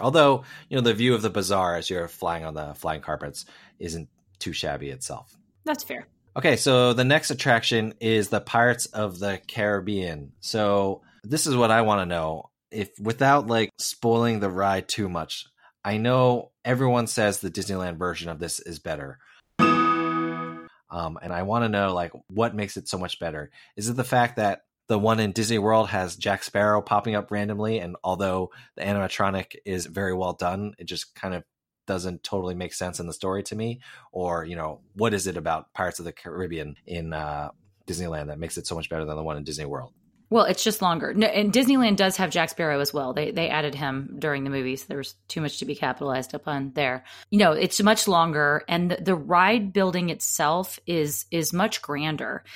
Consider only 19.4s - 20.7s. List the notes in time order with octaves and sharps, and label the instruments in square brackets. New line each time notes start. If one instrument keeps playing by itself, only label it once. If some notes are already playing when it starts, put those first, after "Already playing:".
[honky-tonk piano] E3 B3 D#6 E7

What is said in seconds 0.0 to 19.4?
Although, you know, the view of the bazaar as you're flying on the flying carpets isn't too shabby itself. That's fair. Okay. So the next attraction is the Pirates of the Caribbean. So this is what I want to know. If without like spoiling the ride too much, I know everyone says the Disneyland version of this is better.